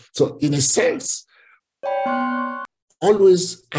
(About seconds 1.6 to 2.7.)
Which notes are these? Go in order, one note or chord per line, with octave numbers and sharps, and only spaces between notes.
C#5 D5 G5 B5
B3 C6 C#6 F#6
C#6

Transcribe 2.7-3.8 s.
always I